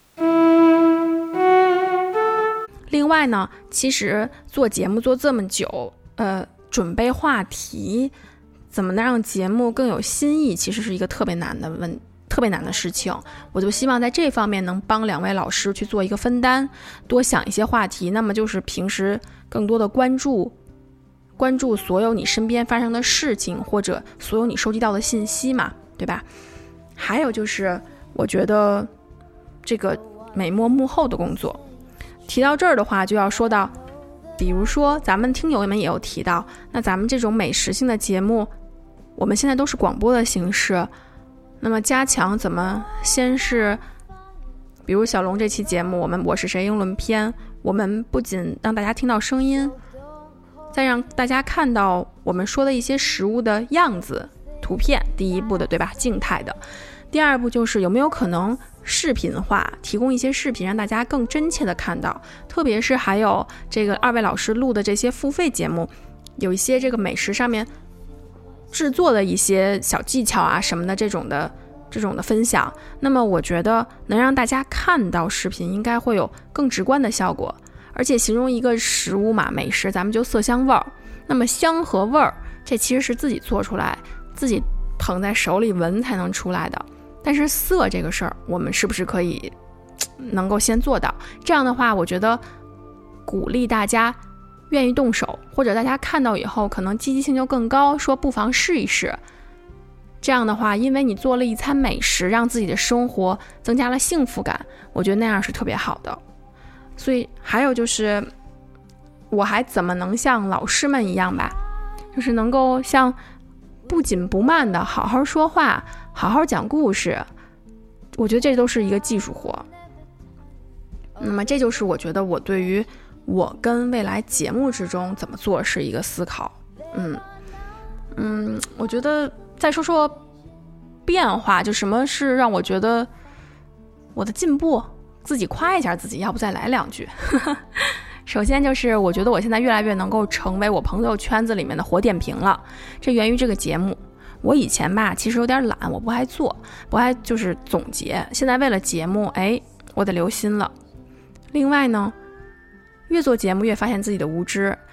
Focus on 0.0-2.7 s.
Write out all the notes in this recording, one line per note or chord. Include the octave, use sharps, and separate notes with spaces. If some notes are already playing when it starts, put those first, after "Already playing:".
E4
F#4
A4